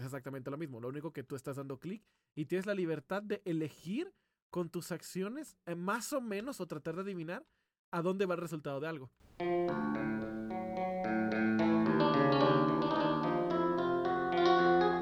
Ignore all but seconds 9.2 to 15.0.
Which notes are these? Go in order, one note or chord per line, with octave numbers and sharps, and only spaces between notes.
F3
D2
A2
A2
F#3
F#3
A2
A2
E3 A3
D#2
D4
C#3
C#4
D#2 D4
E3
D4
D#4
D#2 D4
F3 D#4
F2 E4
C3 F4
F2 F#4
F3
F4
F#4
F2
G#4